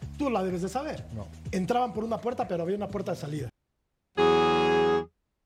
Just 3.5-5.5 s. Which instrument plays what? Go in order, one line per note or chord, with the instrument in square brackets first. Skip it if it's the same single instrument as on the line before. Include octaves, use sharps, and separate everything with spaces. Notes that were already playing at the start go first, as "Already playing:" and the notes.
[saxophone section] E2 F#3 G#4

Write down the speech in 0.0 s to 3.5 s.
Tú la debes de saber. No. Entraban por una puerta, pero había una puerta de salida.